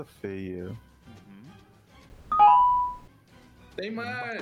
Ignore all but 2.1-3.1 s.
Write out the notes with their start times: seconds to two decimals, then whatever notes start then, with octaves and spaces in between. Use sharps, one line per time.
2.32 D#6
2.39 G#5
2.47 B5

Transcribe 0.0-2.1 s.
feia. Uhum.